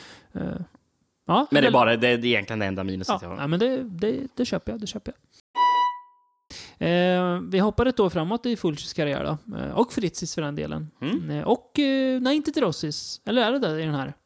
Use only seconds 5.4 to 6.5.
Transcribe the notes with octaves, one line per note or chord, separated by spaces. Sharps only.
B5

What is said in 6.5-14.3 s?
jag. Eh, vi hoppar ett år framåt i Fulcis karriär då. Eh, och Fritzis för den delen. Mm. Eh, och, eh, nej inte till Rossis. Eller är det det i den här?